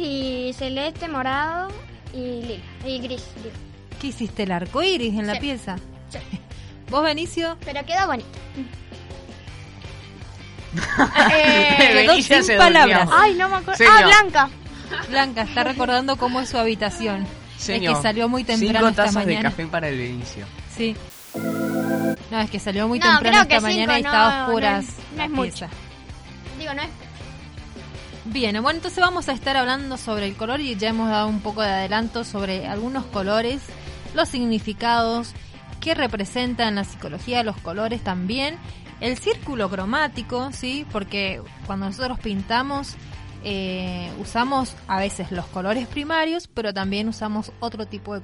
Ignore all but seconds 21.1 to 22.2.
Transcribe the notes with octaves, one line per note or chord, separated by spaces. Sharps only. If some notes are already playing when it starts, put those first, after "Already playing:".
A2 E3 A3 C4 E4 F5
E5
F5
F#5
G5